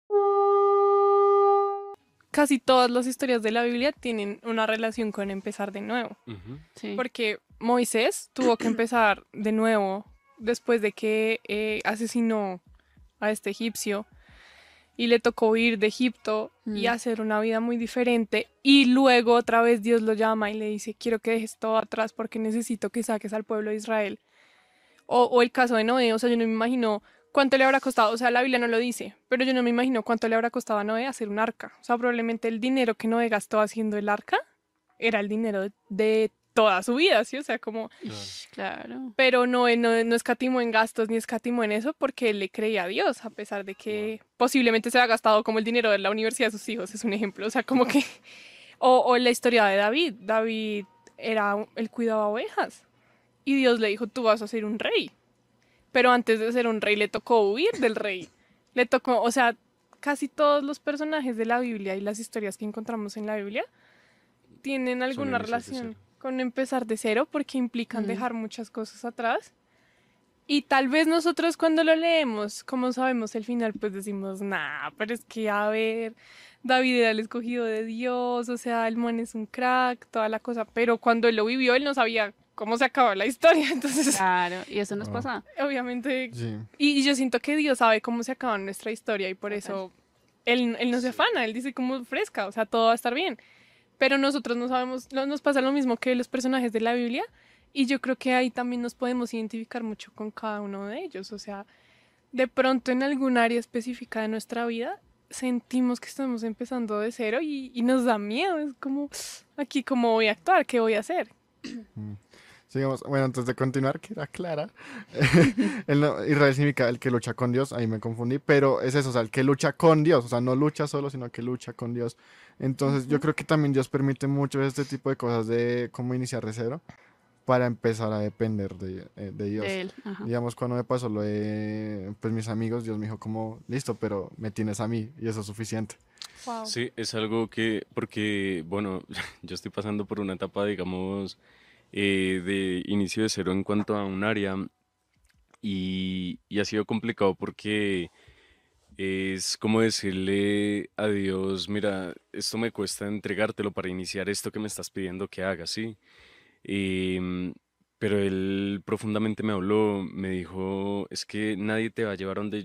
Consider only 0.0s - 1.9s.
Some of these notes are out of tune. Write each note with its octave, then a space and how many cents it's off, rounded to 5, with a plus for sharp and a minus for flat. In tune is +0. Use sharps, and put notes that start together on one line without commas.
G4 +40